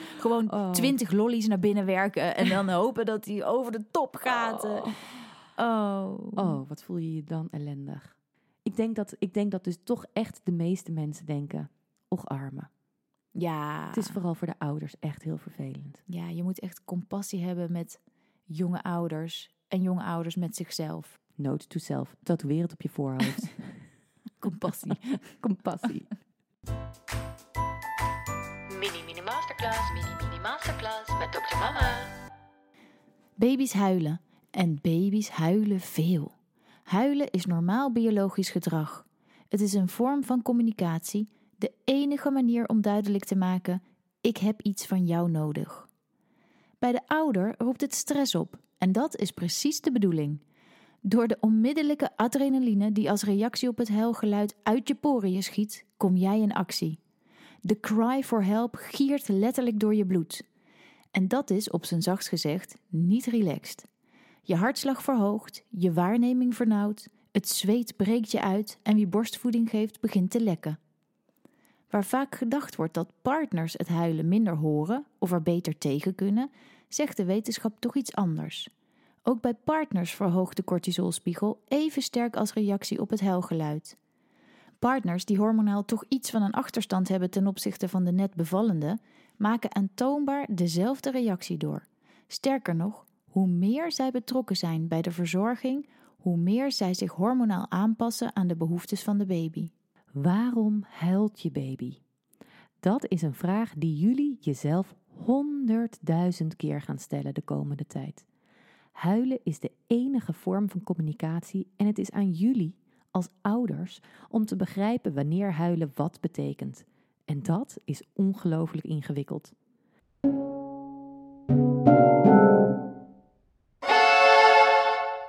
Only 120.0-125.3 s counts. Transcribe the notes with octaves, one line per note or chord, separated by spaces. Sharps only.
C#4
C#3 B3
B2 A#3 C#4 D4 F5
G3 G#3 C4 A4 F#5
A4 C#5 F5 F#5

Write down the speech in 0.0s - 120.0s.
Gewoon Oh. twintig lollies naar binnen werken en dan hopen dat hij over de top gaat. Oh. Oh. Oh, wat voel je je dan ellendig. Ik denk dat, ik denk dat dus toch echt de meeste mensen denken... och arme. Ja. Het is vooral voor de ouders echt heel vervelend. ja, je moet echt compassie hebben met jonge ouders en jonge ouders met zichzelf. Note to self, tatoeëer het op je voorhoofd. Compassie. Compassie. Mini Mini Masterclass, Mini Mini Masterclass met Dr. Mama. Baby's huilen. En baby's huilen veel. Huilen is normaal biologisch gedrag. Het is een vorm van communicatie, de enige manier om duidelijk te maken: ik heb iets van jou nodig. Bij de ouder roept het stress op, en dat is precies de bedoeling. Door de onmiddellijke adrenaline die als reactie op het huilgeluid uit je poriën schiet, kom jij in actie. De cry for help giert letterlijk door je bloed. En dat is, op zijn zachtst gezegd, niet relaxed. Je hartslag verhoogt, je waarneming vernauwt, het zweet breekt je uit en wie borstvoeding geeft begint te lekken. Waar vaak gedacht wordt dat partners het huilen minder horen of er beter tegen kunnen, zegt de wetenschap toch iets anders. Ook bij partners verhoogt de cortisolspiegel even sterk als reactie op het huilgeluid. Partners die hormonaal toch iets van een achterstand hebben ten opzichte van de net bevallende, maken aantoonbaar dezelfde reactie door. Sterker nog, hoe meer zij betrokken zijn bij de verzorging, hoe meer zij zich hormonaal aanpassen aan de behoeftes van de baby. Waarom huilt je baby? Dat is een vraag die jullie jezelf honderdduizend keer gaan stellen de komende tijd. Huilen is de enige vorm van communicatie en het is aan jullie als ouders om te begrijpen wanneer huilen wat betekent. En dat is ongelooflijk ingewikkeld.